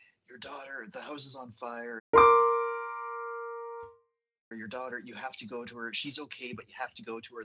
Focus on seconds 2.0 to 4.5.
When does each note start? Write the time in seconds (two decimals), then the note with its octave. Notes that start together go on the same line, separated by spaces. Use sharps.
2.13 A#4 C6 D6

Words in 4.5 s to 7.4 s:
Your daughter, you have to go to her. She's okay, but you have to go to her.